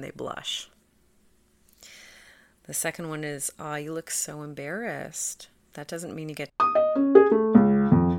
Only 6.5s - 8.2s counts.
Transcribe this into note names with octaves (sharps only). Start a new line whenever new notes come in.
D#6
D#5
C#4
G#4
A3
C#2
F2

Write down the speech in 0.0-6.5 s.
they blush. The second one is, "Ah, oh, you look so embarrassed." That doesn't mean you get